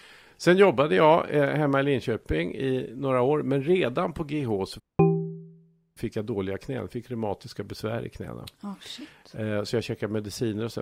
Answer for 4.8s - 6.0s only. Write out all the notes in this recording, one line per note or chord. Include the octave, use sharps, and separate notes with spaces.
E3 G4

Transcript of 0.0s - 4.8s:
Sen jobbade jag eh, hemma i Linköping i några år, men redan på GH så